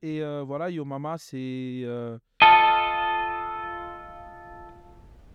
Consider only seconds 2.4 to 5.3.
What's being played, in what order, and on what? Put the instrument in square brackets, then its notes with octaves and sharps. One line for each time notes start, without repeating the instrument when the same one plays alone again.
[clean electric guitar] F4 A4 D#5 [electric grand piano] A5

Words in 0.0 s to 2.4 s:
Et euh, voilà, Yo Mama, c'est euh,